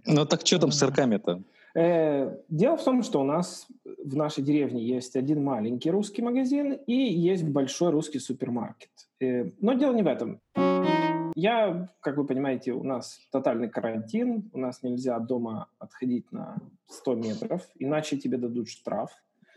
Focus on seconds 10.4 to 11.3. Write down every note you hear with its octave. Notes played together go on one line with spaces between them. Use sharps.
F#3 C#4
E3 D#4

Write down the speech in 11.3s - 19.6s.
Я, как вы понимаете, у нас тотальный карантин, у нас нельзя дома отходить на 100 метров, иначе тебе дадут штраф.